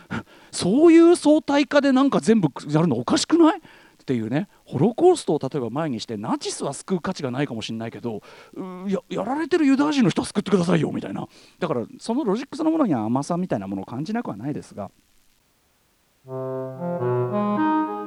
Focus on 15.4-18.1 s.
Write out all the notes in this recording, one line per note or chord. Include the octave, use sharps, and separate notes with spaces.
C3
F3
B2
G#3
D#4
G#4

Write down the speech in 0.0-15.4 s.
そういう相対化でなんか全部やるのおかしくない？っていうね。ホロコーストを例えば前にしてナチスは救う価値がないかもしれないけどややられてるユダヤ人の人は救ってくださいよみたいな。だからそのロジックそのものには甘さみたいなものを感じなくはないですが。